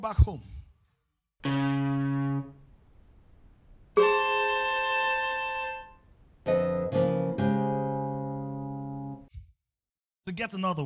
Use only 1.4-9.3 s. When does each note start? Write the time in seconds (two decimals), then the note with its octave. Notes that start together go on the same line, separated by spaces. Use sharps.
1.45 C#3
3.97 G#4 C5 A5
6.46 F2 D3 A4 B4 D#5
6.92 C#3 E3 F3 A#3 B4
7.38 C#3 G#3 G4 C5